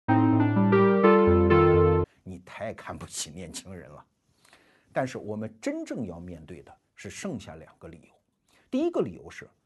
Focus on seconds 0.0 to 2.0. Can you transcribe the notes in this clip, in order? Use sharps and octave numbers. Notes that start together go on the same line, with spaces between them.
A2 C4 D#4
A2
D4
G3
G4 A#4
G3
G3 F4 A4
F2
D#3 F4 A4
F2